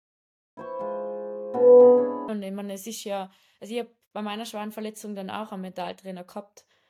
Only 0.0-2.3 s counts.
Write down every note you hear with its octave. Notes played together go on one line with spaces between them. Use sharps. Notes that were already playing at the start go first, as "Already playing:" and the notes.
E4 C5 C#6
G#3 F4
B2 B3 D4
C3 G#4
D4 E4 C#5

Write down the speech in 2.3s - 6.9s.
Und ich meine, es ist ja, also ich habe bei meiner schweren Verletzung dann auch einen Mentaltrainer gehabt.